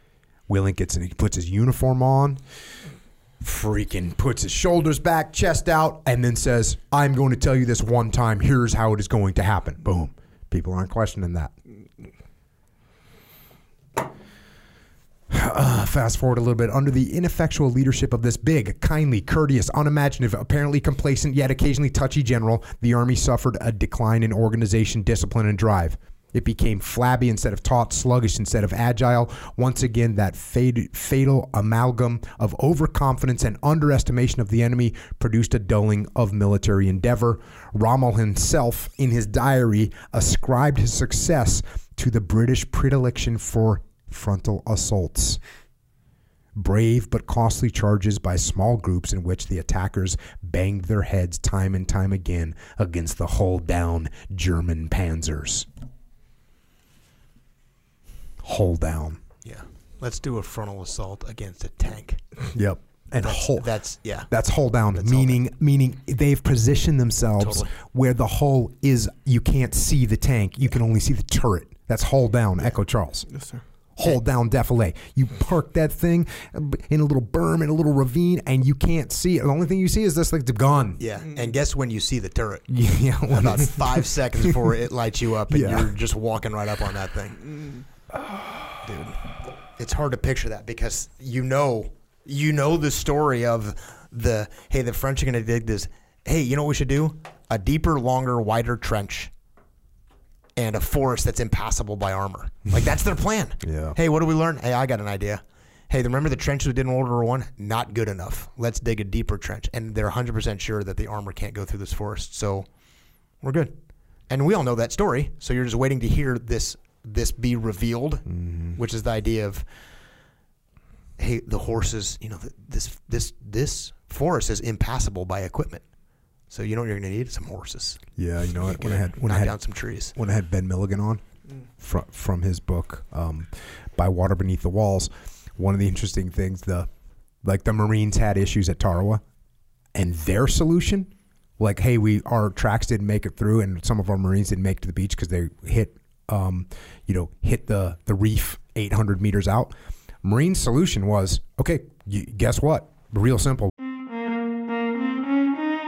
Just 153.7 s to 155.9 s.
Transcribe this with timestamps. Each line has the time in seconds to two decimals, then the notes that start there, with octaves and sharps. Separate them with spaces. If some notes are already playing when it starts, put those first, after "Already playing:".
153.79 C4
154.10 A#3
154.69 A#3
154.98 C4
155.26 C#4
155.56 D#4